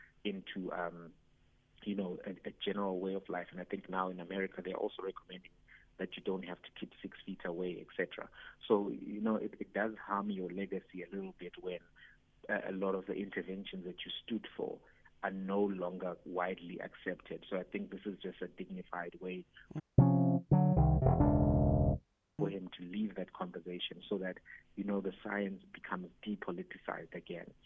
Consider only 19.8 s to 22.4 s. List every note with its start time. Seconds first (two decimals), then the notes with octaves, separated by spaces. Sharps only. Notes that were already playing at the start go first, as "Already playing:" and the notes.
19.98 C3 F3 C#4
20.51 D3 F#3
20.76 C2 D#3
21.02 E1 C3
21.20 E1 C#2 D4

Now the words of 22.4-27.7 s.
for him to leave that conversation so that, you know, the science becomes depoliticized again.